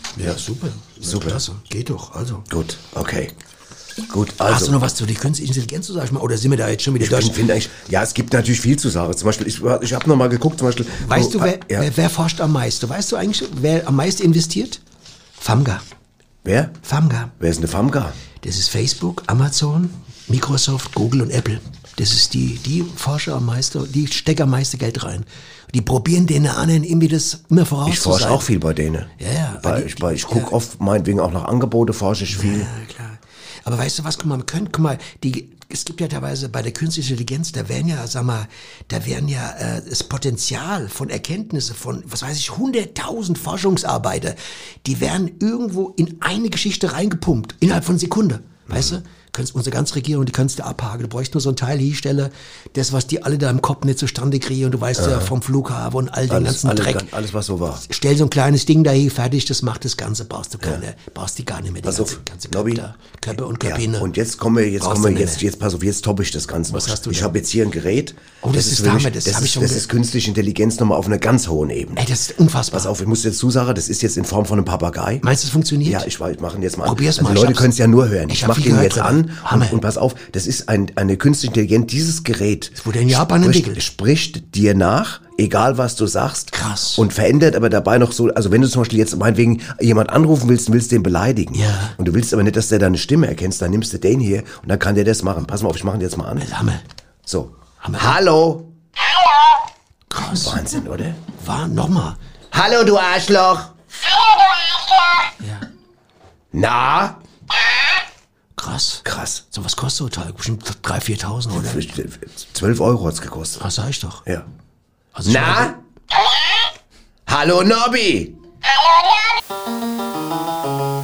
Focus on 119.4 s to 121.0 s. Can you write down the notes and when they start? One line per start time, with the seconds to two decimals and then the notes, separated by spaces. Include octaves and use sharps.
119.50 G3
119.66 A#3
119.82 A#3
119.99 G3
120.14 D#3
120.31 E3
120.47 E3
120.64 C#3
120.79 C#3